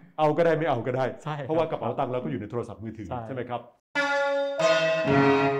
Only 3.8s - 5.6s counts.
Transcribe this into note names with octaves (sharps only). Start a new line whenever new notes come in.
C#4
D#3 C5
G#2 C#3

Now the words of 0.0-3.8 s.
เอาก็ได้ไม่เอาก็ได้เพราะว่ากระเป๋าตังค์เราก็อยู่ในโทรศัพท์มือถือใช่ไหมครับ